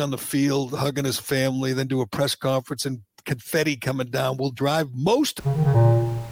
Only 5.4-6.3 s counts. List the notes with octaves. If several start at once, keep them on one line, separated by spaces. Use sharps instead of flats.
C#3
D#3
C#3
A#2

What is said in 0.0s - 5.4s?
on the field, hugging his family, then do a press conference and confetti coming down will drive most